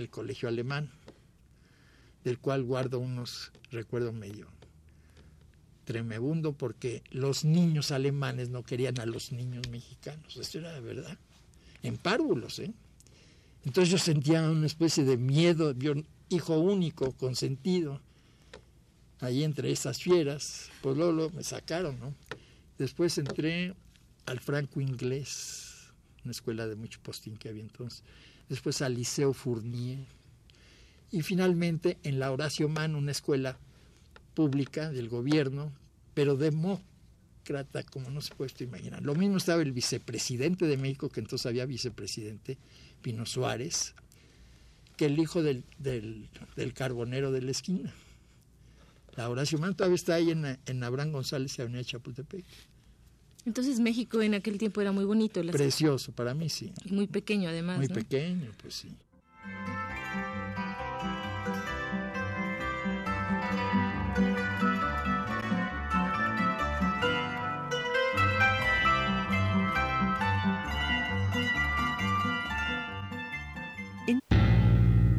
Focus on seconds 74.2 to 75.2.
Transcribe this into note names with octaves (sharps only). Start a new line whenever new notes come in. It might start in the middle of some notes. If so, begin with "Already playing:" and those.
A#1 G#2 B2